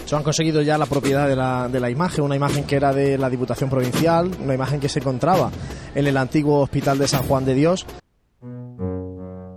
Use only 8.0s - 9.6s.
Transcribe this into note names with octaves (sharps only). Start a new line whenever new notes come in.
B2
F#2
F#2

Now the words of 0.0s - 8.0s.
Se han conseguido ya la propiedad de la, de la imagen, una imagen que era de la Diputación Provincial, una imagen que se encontraba en el antiguo Hospital de San Juan de Dios,